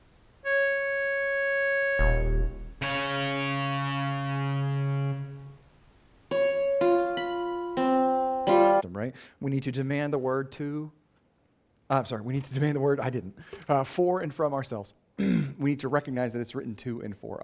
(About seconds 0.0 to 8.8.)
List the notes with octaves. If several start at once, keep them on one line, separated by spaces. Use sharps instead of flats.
C#5
D#1
C#3 C#5
C#5
F4
B5
C4
G3 F4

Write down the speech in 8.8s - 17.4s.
them, right? We need to demand the word to, uh, I'm sorry, we need to demand the word, I didn't, uh, for and from ourselves. we need to recognize that it's written to and for